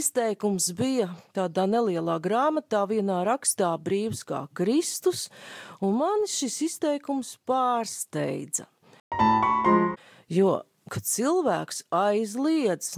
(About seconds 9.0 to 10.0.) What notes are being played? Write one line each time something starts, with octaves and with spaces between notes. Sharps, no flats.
A#5
A2 A5 B5
B5 C#6
F3 G#3 A#5 C6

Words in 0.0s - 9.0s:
izteikums bija tādā nelielā grāmatā, vienā rakstā brīvs kā Kristus, un man šis izteikums pārsteidza,